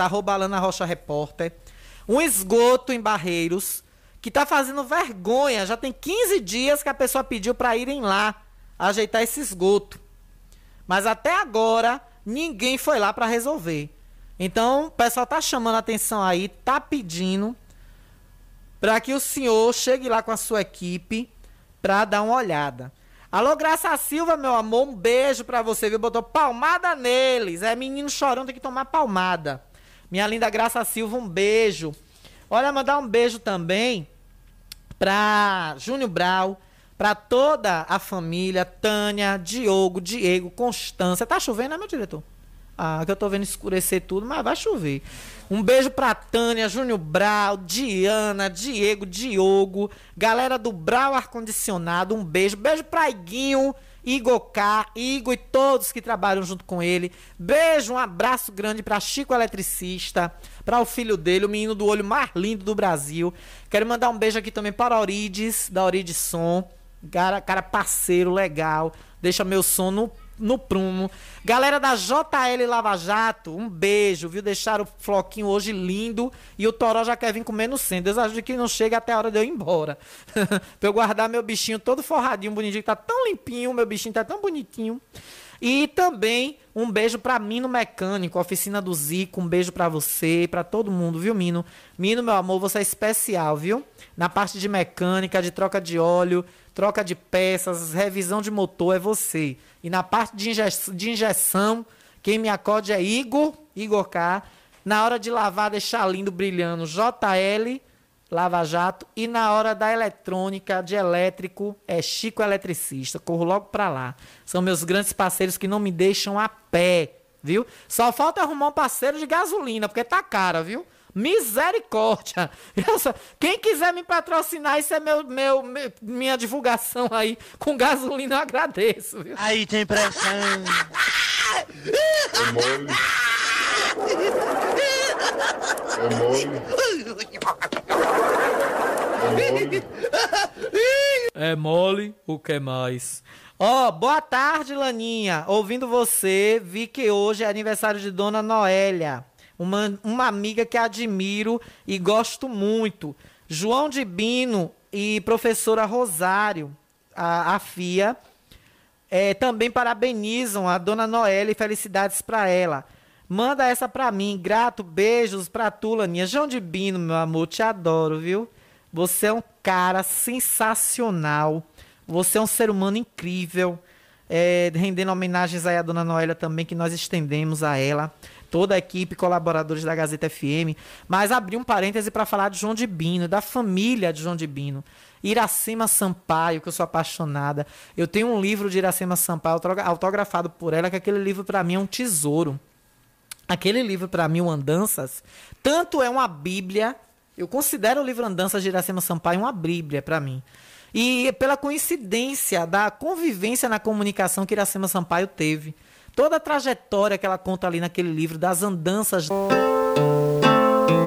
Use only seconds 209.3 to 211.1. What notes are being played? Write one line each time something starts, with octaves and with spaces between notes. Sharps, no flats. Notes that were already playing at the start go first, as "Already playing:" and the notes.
Already playing: G3
C4 A4
D3
A3 C4 A4
E3